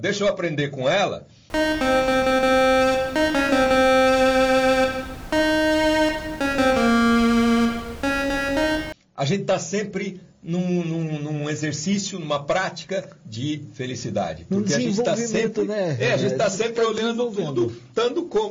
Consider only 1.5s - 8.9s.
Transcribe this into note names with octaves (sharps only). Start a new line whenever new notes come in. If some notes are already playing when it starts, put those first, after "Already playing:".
D#4
C4
C4
C4
C4
D#4
C#4
C4
C4
D#4
C#4
C4
A#3
C#4
C#4
D#4